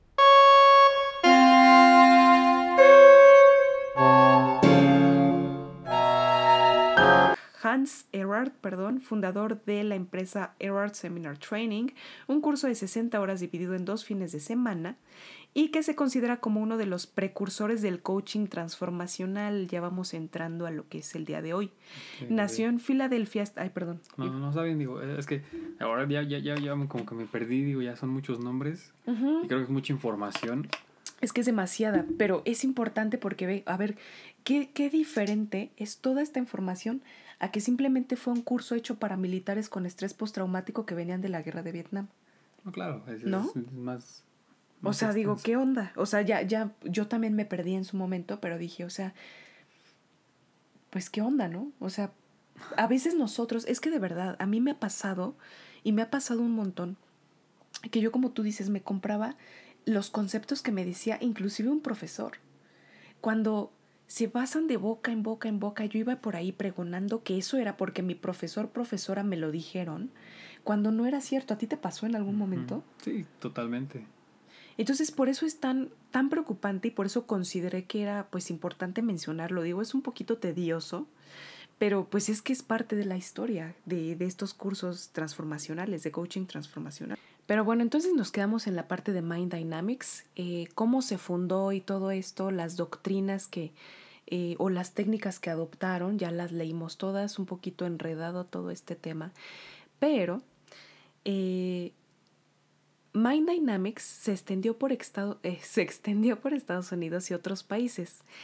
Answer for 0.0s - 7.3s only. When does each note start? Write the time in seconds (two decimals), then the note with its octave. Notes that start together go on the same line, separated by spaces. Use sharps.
0.18 C#5
1.24 C4 F4
2.78 C5 C#5
3.98 C3 C#5 A5
4.63 C#3 F3 C#4 A4
5.86 B2 E5 G#5 A#5
6.97 C#3 F3 F#3 G#5 G6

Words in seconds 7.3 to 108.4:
Hans Erhard, perdón, fundador de la empresa Erhard Seminar Training, un curso de 60 horas dividido en dos fines de semana y que se considera como uno de los precursores del coaching transformacional. Ya vamos entrando a lo que es el día de hoy. Nació en Filadelfia. Ay, perdón. No, no, saben, digo, es que ahora ya, ya, ya, ya como que me perdí, digo, ya son muchos nombres y creo que es mucha información. Es que es demasiada, pero es importante porque ve, a ver, ¿qué, qué diferente es toda esta información a que simplemente fue un curso hecho para militares con estrés postraumático que venían de la guerra de Vietnam. No, claro, es, más, O sea, digo, ¿qué onda? O sea, ya, ya, yo también me perdí en su momento, pero dije, o sea, pues qué onda, ¿no? O sea, a veces nosotros, es que de verdad, a mí me ha pasado, y me ha pasado un montón, que yo como tú dices, me compraba los conceptos que me decía inclusive un profesor. Cuando se basan de boca en boca en boca, yo iba por ahí pregonando que eso era porque mi profesor, profesora me lo dijeron, cuando no era cierto. ¿A ti te pasó en algún momento? Sí, totalmente. Entonces, por eso es tan, tan preocupante y por eso consideré que era pues importante mencionarlo. Digo, es un poquito tedioso, pero pues es que es parte de la historia de, estos cursos transformacionales, de coaching transformacional. Pero bueno, entonces nos quedamos en la parte de Mind Dynamics, eh, cómo se fundó y todo esto, las doctrinas que, eh, o las técnicas que adoptaron, ya las leímos todas, un poquito enredado todo este tema, pero eh, Mind Dynamics se extendió, por se extendió por Estados Unidos y otros países.